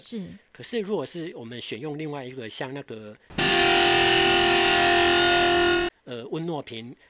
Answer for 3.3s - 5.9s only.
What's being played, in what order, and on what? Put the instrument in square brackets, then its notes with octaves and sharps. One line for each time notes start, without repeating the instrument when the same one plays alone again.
[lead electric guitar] F4 G4